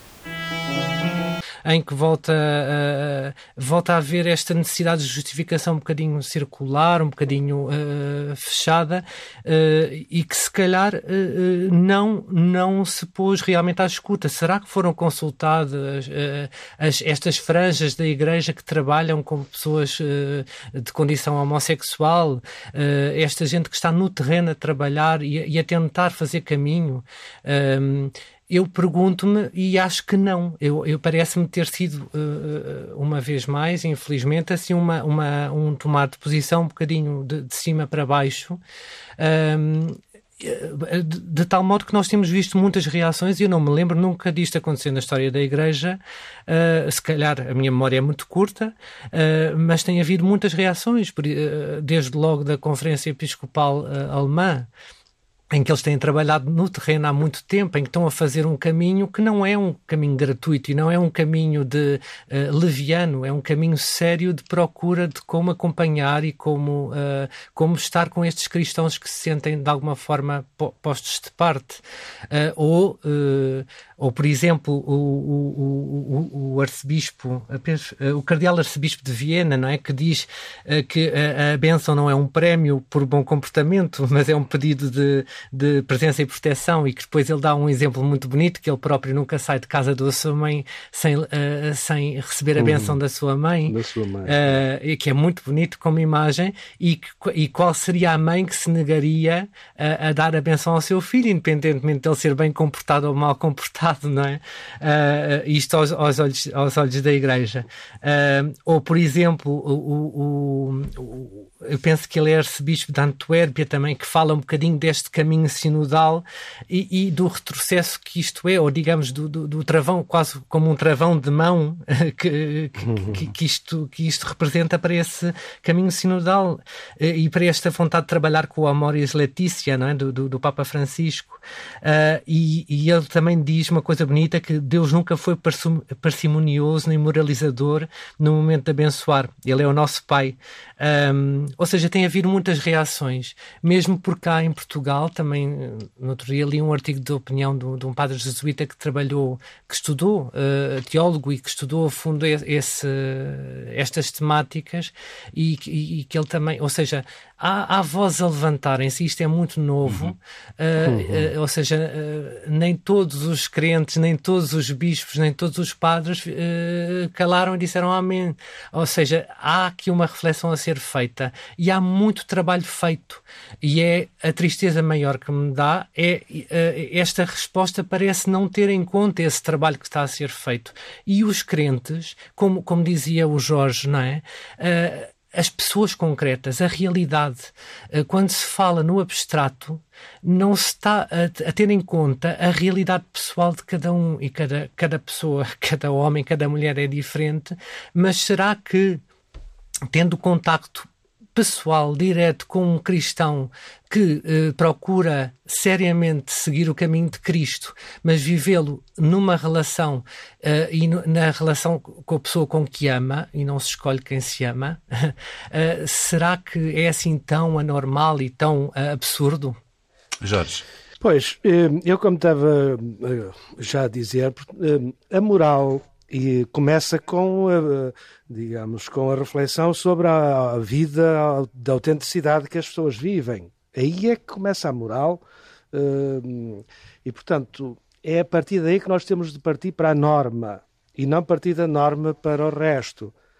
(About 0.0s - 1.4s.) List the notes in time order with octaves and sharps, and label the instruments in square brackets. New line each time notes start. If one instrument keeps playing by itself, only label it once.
[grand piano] E3 [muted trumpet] E4
[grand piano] E3
C#3
E3
[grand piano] F3 [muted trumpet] C#4
[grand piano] E3